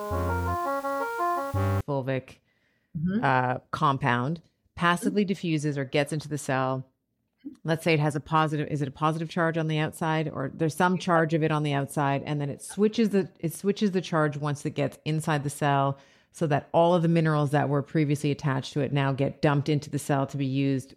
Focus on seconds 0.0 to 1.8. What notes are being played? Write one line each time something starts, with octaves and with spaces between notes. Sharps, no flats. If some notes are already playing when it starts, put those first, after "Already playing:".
Already playing: G#3
F2 C#4
A#4
F4
C#4
C#4
A#4
F4
C#4
G2 C#4